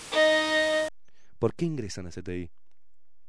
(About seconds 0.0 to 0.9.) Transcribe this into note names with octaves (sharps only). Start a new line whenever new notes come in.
D#4 D#5